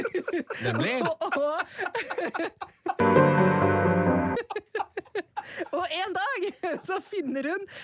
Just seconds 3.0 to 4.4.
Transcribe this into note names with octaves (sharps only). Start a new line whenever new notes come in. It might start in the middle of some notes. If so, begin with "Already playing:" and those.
Already playing: G2 F#3 A#3 B4
D3 C5
F#3
G2
F3
F2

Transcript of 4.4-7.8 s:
og en dag så finner hun